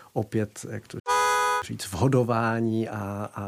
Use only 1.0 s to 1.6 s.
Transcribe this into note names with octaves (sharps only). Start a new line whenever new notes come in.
G#4 B4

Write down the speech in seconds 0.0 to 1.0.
opět, jak to